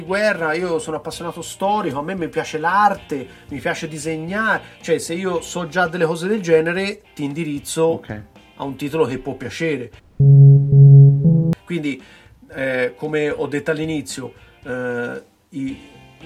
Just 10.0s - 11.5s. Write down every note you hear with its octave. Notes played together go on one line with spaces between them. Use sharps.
C#3
C#3
E3